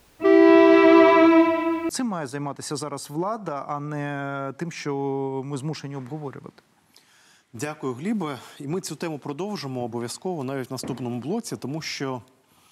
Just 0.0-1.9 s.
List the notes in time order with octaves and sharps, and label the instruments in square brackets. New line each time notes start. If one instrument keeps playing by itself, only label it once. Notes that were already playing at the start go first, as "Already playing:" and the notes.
[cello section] E4 [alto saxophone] G4